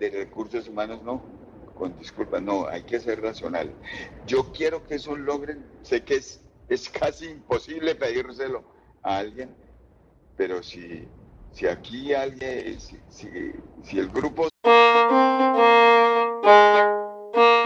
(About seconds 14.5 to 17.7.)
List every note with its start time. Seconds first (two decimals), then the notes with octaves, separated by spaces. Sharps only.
14.65 A#3
15.10 C4
15.55 A#3
16.44 G#3
17.35 A#3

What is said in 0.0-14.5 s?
de recursos humanos, no, con disculpas, no, hay que ser racional. Yo quiero que eso logren, sé que es, es casi imposible pedírselo a alguien, pero si, si aquí alguien, si, si, el grupo